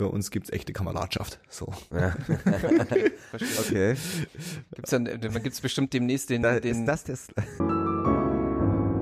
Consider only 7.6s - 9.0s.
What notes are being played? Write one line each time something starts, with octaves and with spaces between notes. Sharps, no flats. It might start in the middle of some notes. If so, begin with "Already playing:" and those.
Already playing: F#2 E3 A3 C#4 E4 D6
E6
D6
C#2 B2 A3 C#4 E4 C#6
G#1 F#2 E3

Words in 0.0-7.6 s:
uns gibt's echte Kameradschaft. So. Okay. Gibt's dann, äh, dann gibt's bestimmt demnächst den, Da, den ist das der, Sl-